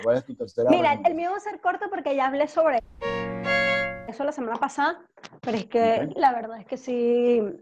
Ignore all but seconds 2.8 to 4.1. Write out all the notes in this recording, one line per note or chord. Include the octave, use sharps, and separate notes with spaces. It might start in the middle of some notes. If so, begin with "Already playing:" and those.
A#2 F#3 A#3 C#4 A#4 C#5
C#5 F5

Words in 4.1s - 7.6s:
eso la semana pasada, pero es que Ok. la verdad es que sí,